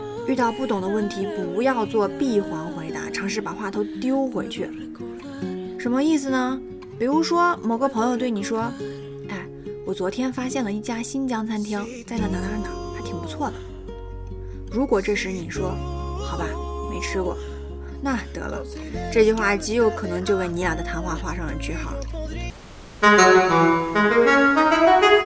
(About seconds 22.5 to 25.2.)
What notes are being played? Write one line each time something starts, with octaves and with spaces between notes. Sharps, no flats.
G#3
F#3
F#3
E3
G#3
A#3
C#4
D#4
E4
F#4
G#4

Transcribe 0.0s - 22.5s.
遇到不懂的问题不要做闭环回答，尝试把话头丢回去。什么意思呢？比如说某个朋友对你说：“哎，我昨天发现了一家新疆餐厅，在哪哪哪哪，还挺不错的。”如果这时你说：“好吧，没吃过。”那得了，这句话极有可能就为你俩的谈话画上了句号。